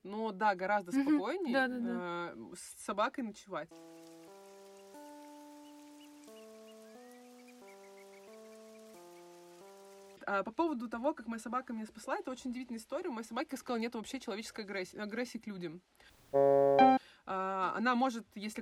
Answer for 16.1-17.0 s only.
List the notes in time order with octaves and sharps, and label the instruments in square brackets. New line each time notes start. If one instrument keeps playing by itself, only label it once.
[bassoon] C#3
[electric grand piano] C4 G5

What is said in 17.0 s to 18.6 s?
А, она может, если